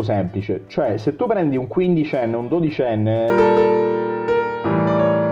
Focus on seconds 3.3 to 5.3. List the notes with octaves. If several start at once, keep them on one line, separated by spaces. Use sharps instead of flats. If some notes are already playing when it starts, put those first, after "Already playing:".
Already playing: A#2 G3 A#4
A4
A4
A#4
A2 E3 G3
D5
C#5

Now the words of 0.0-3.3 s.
semplice. Cioè, se tu prendi un quindicenne, un dodicenne,